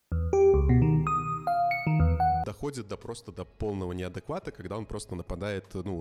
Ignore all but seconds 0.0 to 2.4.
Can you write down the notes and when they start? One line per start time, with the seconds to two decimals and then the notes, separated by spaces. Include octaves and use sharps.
0.12 E2
0.33 G4
0.54 C#2
0.69 B2
0.82 D#3
1.07 D#6
1.47 F5
1.71 C#7
1.87 D#3
2.00 E2
2.20 F#5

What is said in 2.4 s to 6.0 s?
доходит до просто до полного неадеквата, когда он просто нападает, ну,